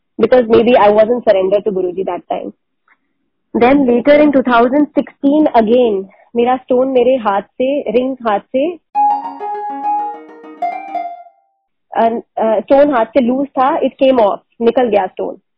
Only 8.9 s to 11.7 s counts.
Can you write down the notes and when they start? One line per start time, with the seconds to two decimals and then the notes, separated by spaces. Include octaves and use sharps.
8.95 C#4 G#5
9.09 C#4 A#5
9.24 C#4 A#5
9.40 G#4 G#5
9.54 G#4
9.69 C#4
9.83 D#4 G#5
9.99 A#4
10.14 D#4
10.29 A#4
10.43 D#4
10.57 D#4 F5
10.72 D#4 G5
10.88 D#4
10.94 F5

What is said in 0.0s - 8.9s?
Because maybe I was in surrender to Guru ji that time then later in 2016 again मेरा स्टोन मेरे हाथ से रिंग हाथ से